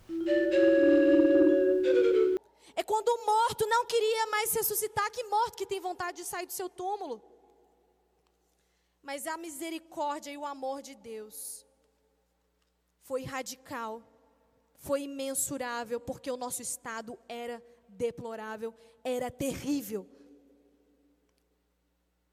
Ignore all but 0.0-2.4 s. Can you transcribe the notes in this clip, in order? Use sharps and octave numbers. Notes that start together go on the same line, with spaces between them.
E4
F4
D5
F#4
C#5
E4
D4
D#4
E4
F#4
F#4
F#4 C5
B4
A#4
A4